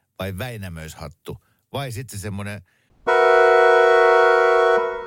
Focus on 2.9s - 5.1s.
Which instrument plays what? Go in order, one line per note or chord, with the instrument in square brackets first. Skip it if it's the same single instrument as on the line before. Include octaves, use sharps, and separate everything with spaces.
[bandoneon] F#4 A#4 B4 E5 C#6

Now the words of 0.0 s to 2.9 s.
vai Väinämöishattu vai sitten semmoinen